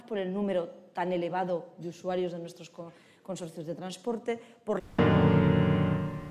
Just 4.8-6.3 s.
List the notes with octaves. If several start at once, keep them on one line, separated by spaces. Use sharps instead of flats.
F#2 A#2 D3 D#3